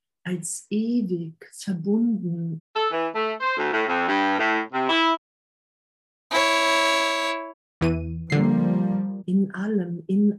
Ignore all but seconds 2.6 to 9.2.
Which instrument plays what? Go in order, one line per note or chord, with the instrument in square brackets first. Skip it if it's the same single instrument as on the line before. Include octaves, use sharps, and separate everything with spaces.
[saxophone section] A4
E3
A3
C5
D2
A2
F2
G2
A2
C3
E4
[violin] E4 C#5
[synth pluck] E2 E3 D#7
[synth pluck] D3 C7 [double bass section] F3 G3 A#3